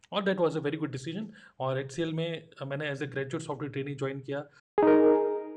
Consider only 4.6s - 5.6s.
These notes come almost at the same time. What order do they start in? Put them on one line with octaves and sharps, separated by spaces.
G#4 D#4 A#4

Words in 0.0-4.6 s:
और that was a very good decision और एचसीएल में मैंने as a graduate software training join किया।